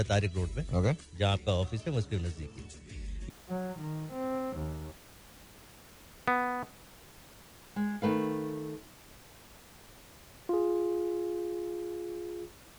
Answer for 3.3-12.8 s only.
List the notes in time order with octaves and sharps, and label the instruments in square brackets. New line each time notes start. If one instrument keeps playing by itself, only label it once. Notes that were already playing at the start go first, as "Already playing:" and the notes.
[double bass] F#3
D#3
C4
D#2
[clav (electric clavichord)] B3
[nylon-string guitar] G#3
D#3 A3 B4 F5
[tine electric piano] F4 G#4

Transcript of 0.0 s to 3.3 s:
है तारिक रोड पे ओके। जहाँ आपका ऑफ़िस है उसके नज़दीक